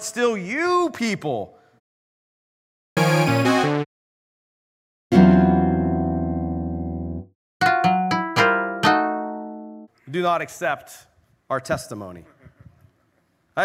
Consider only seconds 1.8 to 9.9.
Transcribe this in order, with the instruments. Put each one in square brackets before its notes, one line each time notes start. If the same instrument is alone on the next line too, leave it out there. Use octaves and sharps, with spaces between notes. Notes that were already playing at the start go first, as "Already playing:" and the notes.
[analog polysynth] D#3 F3 C#5 G#5 D7
A#2 C#4 D#7
C4 F#4 D#5 G#5
D3
[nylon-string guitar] E2 F#3 C4 C#4 E4 F4
[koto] F4 F#4
F#3
E4
G3 E4 F4 A#4 C5
A3 D#4 F#4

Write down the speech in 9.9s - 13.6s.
do not accept our testimony. I